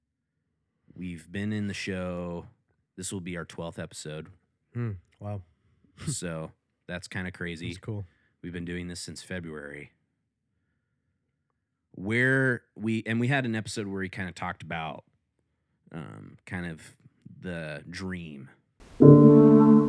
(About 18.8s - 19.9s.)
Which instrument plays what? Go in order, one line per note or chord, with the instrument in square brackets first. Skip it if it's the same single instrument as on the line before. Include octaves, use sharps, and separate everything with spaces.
[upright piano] D3 A#3
[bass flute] A3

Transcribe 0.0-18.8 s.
we've been in the show. This will be our twelfth episode, Hmm. Wow. so that's kind of crazy. That's cool. We've been doing this since February. Where we and we had an episode where he kind of talked about um, kind of the dream,